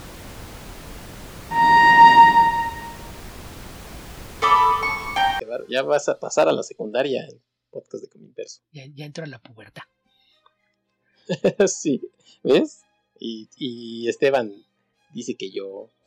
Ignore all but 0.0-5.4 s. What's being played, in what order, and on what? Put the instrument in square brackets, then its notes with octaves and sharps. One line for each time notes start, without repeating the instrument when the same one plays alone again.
[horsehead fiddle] A#5
[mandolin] A4 B5 D6 D#6
C#6
G5 A#5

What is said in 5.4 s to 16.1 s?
Ya vas a pasar a la secundaria el podcast de Comiverso. Ya, ya entra la pubertad. sí, ¿ves? Y, Esteban dice que yo,